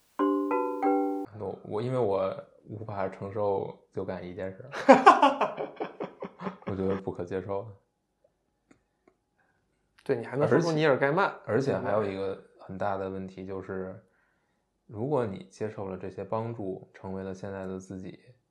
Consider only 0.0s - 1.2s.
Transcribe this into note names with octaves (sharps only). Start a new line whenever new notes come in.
D4 G4 C5 C6
F#4 B4 A5
D4 G4 B4 G5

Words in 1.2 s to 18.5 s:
我我因为我无法承受就干一件事儿，我觉得不可接受。对你还能说出尼尔盖曼，而且还有一个很大的问题就是，如果你接受了这些帮助，成为了现在的自己，